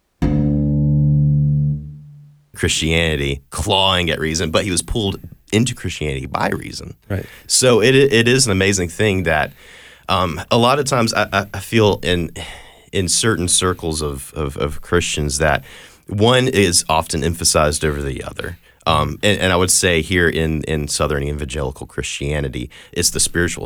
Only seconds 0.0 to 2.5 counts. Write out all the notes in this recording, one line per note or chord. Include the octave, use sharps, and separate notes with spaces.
D2 D3